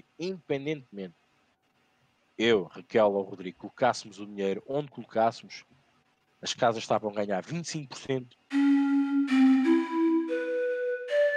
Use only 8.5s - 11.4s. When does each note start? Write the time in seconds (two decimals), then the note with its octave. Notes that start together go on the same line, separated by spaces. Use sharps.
8.51 C#4
9.29 C4
9.64 E4
10.29 B4
11.10 D5